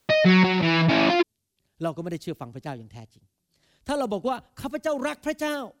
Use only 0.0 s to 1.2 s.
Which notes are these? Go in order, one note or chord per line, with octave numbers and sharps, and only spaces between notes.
D#5
F#3
F#3
E3
C#4 E4
F4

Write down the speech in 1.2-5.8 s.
เราก็ไม่ได้เชื่อฟังพระเจ้าอย่างแท้จริงถ้าเราบอกว่าข้าพเจ้ารักพระเจ้า